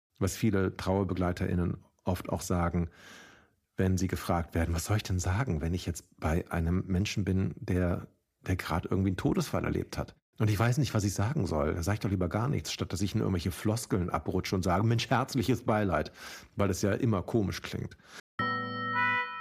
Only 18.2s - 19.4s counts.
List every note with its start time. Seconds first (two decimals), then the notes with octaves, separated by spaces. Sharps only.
18.39 A2 G3 B3 E6 A#6
18.95 B4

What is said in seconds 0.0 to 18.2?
was viele TrauerbegleiterInnen oft auch sagen, wenn sie gefragt werden, was soll ich denn sagen, wenn ich jetzt bei einem Menschen bin, der, der gerade irgendwie einen Todesfall erlebt hat? Und ich weiß nicht, was ich sagen soll. Da sage ich doch lieber gar nichts, statt dass ich in irgendwelche Floskeln abrutsche und sage, Mensch, herzliches Beileid, weil das ja immer komisch klingt.